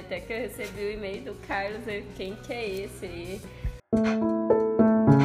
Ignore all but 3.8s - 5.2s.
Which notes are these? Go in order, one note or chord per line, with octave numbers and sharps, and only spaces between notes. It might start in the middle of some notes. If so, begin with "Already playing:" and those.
A3
E4
A4
A3
C#3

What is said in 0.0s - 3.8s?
Até que eu recebi o e-mail do Carlos. Eu, quem que é esse aí?